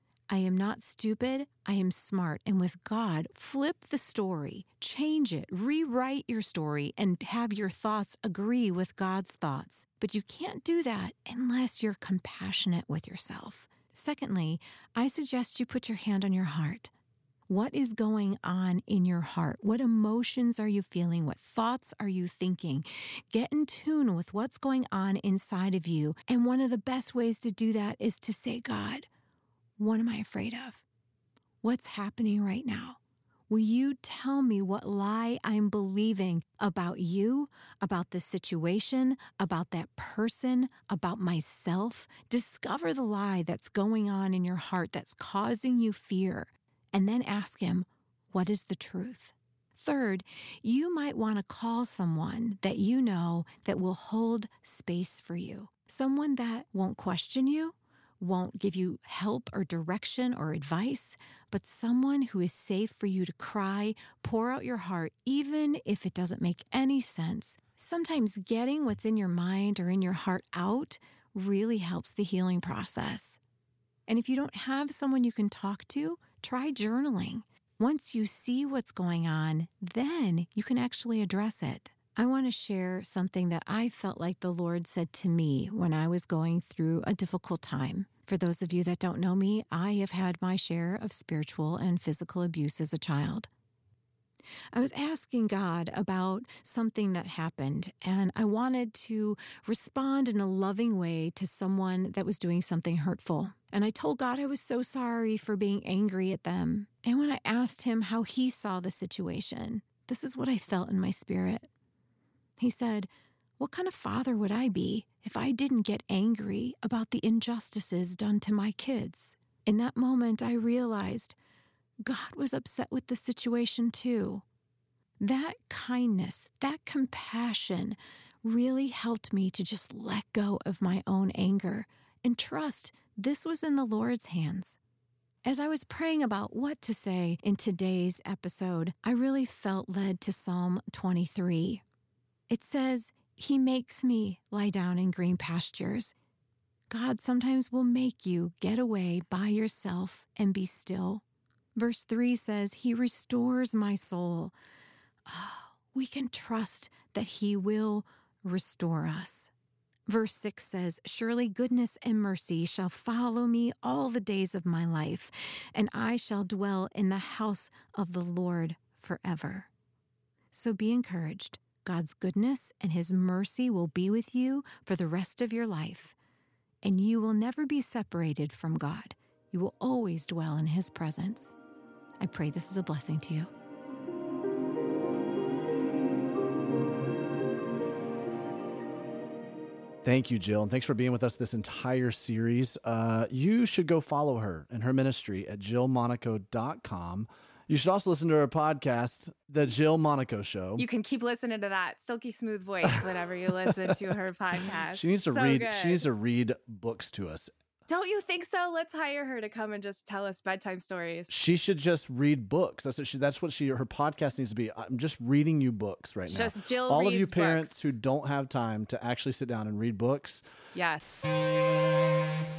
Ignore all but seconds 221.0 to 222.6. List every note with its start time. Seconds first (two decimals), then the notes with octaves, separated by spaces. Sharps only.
221.24 D#3 C5